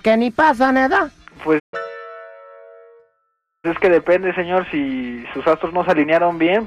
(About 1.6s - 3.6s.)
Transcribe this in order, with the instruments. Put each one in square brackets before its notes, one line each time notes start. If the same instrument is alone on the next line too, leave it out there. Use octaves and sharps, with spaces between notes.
[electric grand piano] A#4 C#5 E5 E6 F#6 A6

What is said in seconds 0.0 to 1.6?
que ni pasan, ¿verdad? Pues